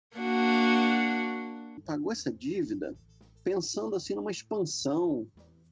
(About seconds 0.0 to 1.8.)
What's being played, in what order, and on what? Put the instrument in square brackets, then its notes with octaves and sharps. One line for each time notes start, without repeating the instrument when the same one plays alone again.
[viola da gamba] A#3 D4 F#4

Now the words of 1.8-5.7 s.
pagou essa dívida, pensando assim numa expansão,